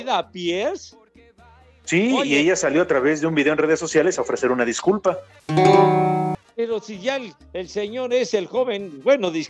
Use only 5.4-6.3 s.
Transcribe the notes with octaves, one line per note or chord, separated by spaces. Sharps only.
D#3
F#3
G3
F#3